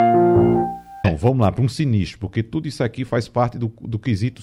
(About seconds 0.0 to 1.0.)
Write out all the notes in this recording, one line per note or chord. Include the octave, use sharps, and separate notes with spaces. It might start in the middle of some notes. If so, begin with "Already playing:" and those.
Already playing: A#2 F5
F3
A#1
G5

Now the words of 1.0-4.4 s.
não, vamos lá, para um sinistro, porque tudo isso aqui faz parte do, do quesito